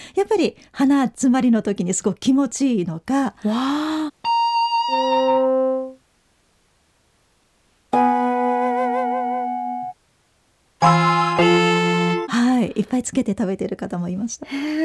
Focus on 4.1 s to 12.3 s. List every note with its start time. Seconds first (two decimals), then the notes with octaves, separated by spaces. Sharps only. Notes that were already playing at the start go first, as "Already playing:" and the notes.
4.25 A#5
4.90 C4
7.93 B3 B4 F#5 G#5
10.82 E3 F4 F5 G#5 B5 C6 E6
11.39 F3 F4 A4